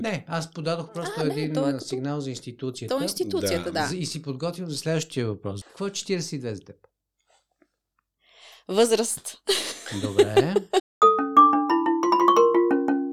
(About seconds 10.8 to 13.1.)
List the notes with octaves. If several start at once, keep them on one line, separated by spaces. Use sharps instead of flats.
A4 D#6
C#4
D4 D6
D4
E4 B5
E4
F4 C6
B5
F4 C6
C#6
A#4 C6
F4
C#4
C#4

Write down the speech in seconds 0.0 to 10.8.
Не, аз подадох просто А, не, един то е а, като- сигнал за институцията. То е институцията, да. За- И си подготвил за следващия въпрос. Какво е 42 за теб? Възраст. Добре.